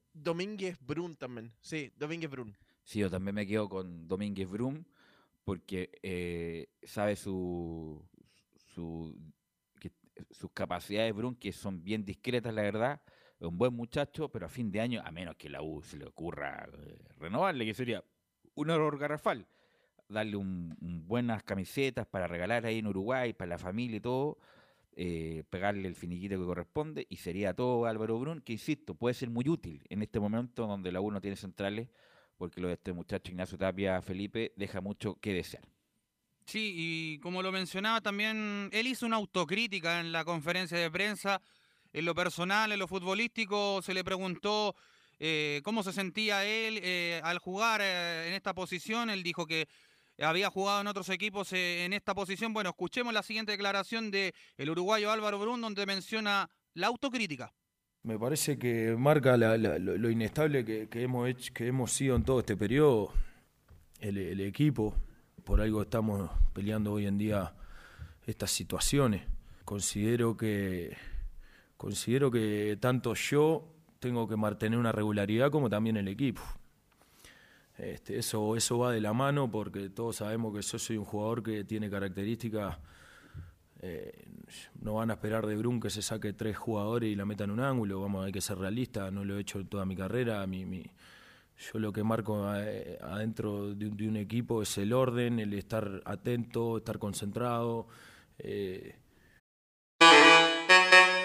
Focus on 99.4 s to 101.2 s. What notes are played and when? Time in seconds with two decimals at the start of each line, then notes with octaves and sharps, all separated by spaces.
100.01 E3
100.11 D3
100.22 E3
100.69 F#3
100.92 F#3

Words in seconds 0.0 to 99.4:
Domínguez Brun también. Sí, Domínguez Brun. Sí, yo también me quedo con Domínguez Brum porque eh, sabe su, su- que- sus capacidades Brum que son bien discretas, la verdad. Es un buen muchacho, pero a fin de año, a menos que la U se le ocurra eh, renovarle, que sería un error garrafal, darle un, un buenas camisetas para regalar ahí en Uruguay, para la familia y todo, eh, pegarle el finiquito que corresponde y sería todo Álvaro Brun, que insisto, puede ser muy útil en este momento donde la U no tiene centrales, porque lo de este muchacho Ignacio Tapia Felipe deja mucho que desear. Sí, y como lo mencionaba también, él hizo una autocrítica en la conferencia de prensa, en lo personal, en lo futbolístico, se le preguntó eh, cómo se sentía él eh, al jugar en esta posición, él dijo que había jugado en otros equipos eh, en esta posición. Bueno, escuchemos la siguiente declaración de el uruguayo Álvaro Brun, donde menciona la autocrítica. Me parece que marca lo, inestable que, que hemos hecho, que hemos sido en todo este periodo, el, el equipo. Por algo estamos peleando hoy en día estas situaciones. Considero que considero que tanto yo tengo que mantener una regularidad como también el equipo. Este, eso, eso va de la mano porque todos sabemos que yo soy un jugador que tiene características eh, no van a esperar de Brun que se saque tres jugadores y la meta en un ángulo. Vamos, hay que ser realista. No lo he hecho toda mi carrera. Mi, mi- yo lo que marco eh, adentro de un, equipo es el orden, el estar atento, estar concentrado. eh,